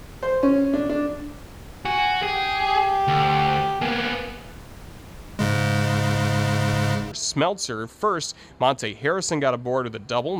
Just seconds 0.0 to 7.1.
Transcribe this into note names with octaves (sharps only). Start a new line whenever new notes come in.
C5
C#4
D4
D4
F#4 G#5
G4 G#4
D2
A#3 B3 G#5
G#2 C#3 G#3